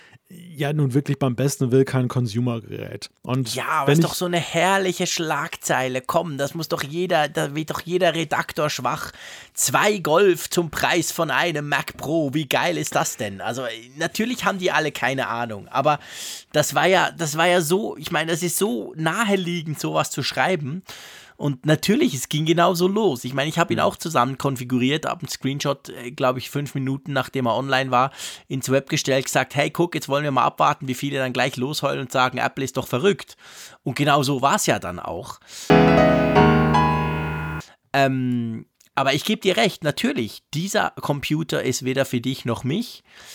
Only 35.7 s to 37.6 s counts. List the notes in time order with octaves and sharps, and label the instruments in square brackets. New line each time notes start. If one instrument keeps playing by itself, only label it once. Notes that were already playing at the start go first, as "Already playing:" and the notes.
Already playing: [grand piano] C#2 C#3 E3 G#3 B3 E5 G#5
E5
D#5 F#5
D#2 D#3 G#3 F#5 A#5
G#5 B5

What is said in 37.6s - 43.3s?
Ähm, aber ich gebe dir recht, natürlich, dieser Computer ist weder für dich noch mich.